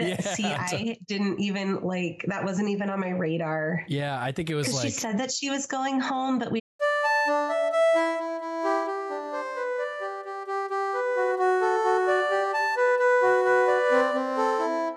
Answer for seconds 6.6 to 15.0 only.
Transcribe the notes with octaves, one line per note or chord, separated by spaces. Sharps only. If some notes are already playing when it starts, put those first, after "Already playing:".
D5
A5
D4
E5
E5
E4
E4
E4
G4
G4
D4
C5
B4
D5
G4
G4
G4
G4
B4
F#4
F#4
A4
F#4
D5
G4
A5
B4
B4
F#4
B4
D5
C4
C4
A4
E4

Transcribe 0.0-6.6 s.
Yeah, See, I didn't even like that. Wasn't even on my radar. yeah, I think it was like she said that she was going home, but we